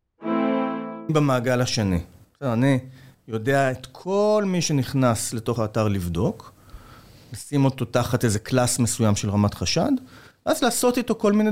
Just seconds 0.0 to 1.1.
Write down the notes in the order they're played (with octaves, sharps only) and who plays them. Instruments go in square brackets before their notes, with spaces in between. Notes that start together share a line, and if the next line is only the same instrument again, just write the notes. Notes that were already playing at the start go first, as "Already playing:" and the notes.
[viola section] E3 A3 C4 E4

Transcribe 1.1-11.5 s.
במעגל השני. בסדר, אני יודע את כל מי שנכנס לתוך האתר לבדוק, לשים אותו תחת איזה קלאס מסוים של רמת חשד, ואז לעשות איתו כל מיני